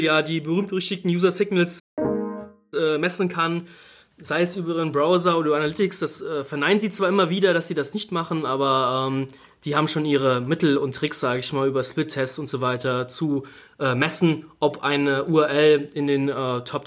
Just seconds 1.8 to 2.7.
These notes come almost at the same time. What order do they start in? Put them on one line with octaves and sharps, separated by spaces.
D#4 A#3 G#3